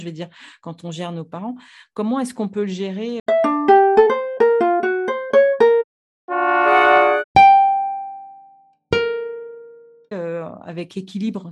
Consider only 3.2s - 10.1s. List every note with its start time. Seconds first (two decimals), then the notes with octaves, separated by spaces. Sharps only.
3.28 E5
3.44 D4
3.68 G4
3.97 A4
4.10 C5
4.40 A#4
4.61 F4
4.83 F#4
5.08 C5
5.33 C#5
5.60 A#4
6.30 D4 F4 F#4
6.65 G#4 D5 F#5
7.36 G5
8.93 A#4